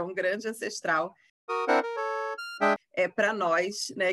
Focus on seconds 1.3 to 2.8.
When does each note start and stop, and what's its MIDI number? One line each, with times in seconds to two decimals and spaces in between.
1.49 1.65 66
1.49 1.65 70
1.49 1.65 87
1.68 1.80 60
1.68 1.80 62
1.68 1.80 64
1.68 1.80 70
1.68 1.80 72
1.68 1.80 78
1.83 1.96 70
1.96 2.34 69
1.96 2.34 73
2.38 2.57 89
2.61 2.73 56
2.61 2.73 62
2.61 2.73 68
2.61 2.73 76
2.61 2.73 79